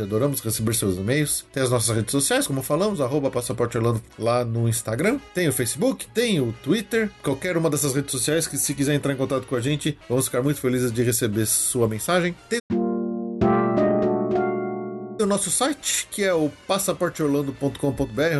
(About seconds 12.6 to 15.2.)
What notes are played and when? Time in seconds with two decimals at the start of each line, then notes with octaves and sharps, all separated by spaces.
12.70 G3 A#3 F4
13.41 B2 G3 A3 F4 G4 E5
13.77 G#3 D4 F#4 D#5
14.02 F#4 A4
14.31 F#4 F5